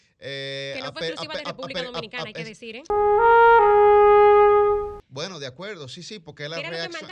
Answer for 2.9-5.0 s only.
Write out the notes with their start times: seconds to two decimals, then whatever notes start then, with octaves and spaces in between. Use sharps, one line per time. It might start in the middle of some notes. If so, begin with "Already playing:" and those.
Already playing: G#4
3.18 A#4
3.59 G#4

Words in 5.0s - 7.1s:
Bueno, de acuerdo, sí, sí, porque es la ¿Qué era que